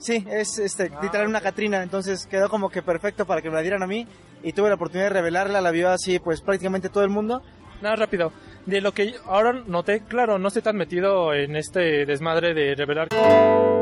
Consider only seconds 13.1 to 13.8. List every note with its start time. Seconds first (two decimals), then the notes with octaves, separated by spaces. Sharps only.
13.11 A3
13.17 B3
13.23 G2
13.30 B3